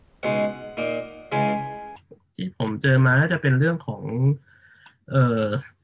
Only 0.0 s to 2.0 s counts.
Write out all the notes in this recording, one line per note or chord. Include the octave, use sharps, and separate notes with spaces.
C#2 B2 G#3 D#4 F#5
A#2 A#3 D#4
C#2 C#3 E3 G#3 G#5